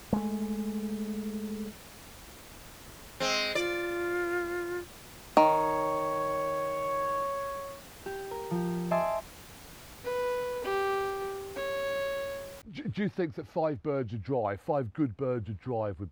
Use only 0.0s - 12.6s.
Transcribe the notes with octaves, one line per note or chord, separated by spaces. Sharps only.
G#3 A3
G#3 C4
F4 D5
D#3 C#5
G4
A#4
F3 G4
D#5 E5 G#5 A5 C6 D6
B4
G4
C#5